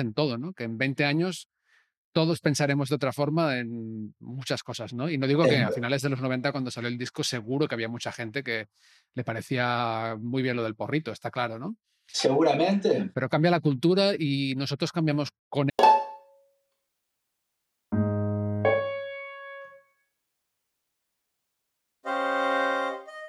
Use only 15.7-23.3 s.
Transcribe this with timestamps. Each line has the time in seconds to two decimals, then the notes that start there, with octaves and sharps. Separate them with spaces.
15.79 C#5 A5
17.92 G#2
18.65 C#5
22.05 C#4 G4 C5 D#5 F5
23.07 D#5